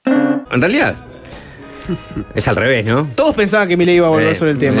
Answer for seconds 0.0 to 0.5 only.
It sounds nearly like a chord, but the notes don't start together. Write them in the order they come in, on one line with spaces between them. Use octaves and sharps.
C4 D4 C#3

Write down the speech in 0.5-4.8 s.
En realidad, es al revés, ¿no? Todos pensaban que Milei iba a volver Eh, sobre el tema.